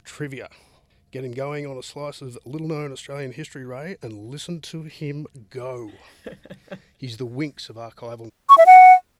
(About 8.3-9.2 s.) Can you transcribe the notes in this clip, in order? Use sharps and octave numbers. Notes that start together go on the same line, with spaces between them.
C#6
E5
F#5